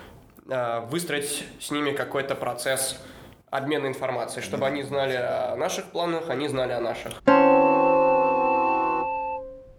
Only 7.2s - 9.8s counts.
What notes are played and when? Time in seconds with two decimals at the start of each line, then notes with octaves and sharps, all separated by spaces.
7.28 E3 C4 C#4 F#4 C5 A5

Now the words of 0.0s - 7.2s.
э, выстроить с ними какой-то процесс обмена информацией, чтобы они знали о наших планах, они знали о наших.